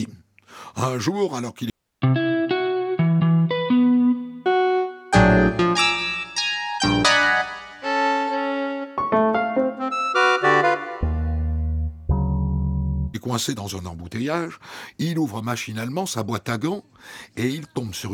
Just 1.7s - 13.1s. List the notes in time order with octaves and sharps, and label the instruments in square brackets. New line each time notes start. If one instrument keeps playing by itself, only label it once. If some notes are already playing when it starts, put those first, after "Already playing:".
[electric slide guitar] C3
E4
F#4
E3
E3
B4
B3
[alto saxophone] F#4
[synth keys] A#1 A2 F#3 D4 G#4 G5
F3
G#5 A#5 D6 E6
G#5 A#5
A#1 G2 G5 G6
D5 D#5 F#5 G#5 A#5 B5
[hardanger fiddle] C#4 A4
C#4
[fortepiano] C#6
A3
F5
C4
[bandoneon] C4
E6
F#4 B4 D6 F6
D3 F#4 G4 D5
F4 B4 F5
[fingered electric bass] D#2
D2 C#3 F#3